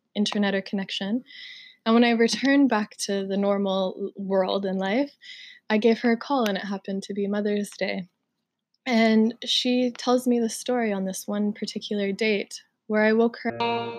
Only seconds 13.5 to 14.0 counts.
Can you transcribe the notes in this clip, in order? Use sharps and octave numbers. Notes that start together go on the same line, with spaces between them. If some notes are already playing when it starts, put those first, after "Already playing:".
Already playing: A#2
A#3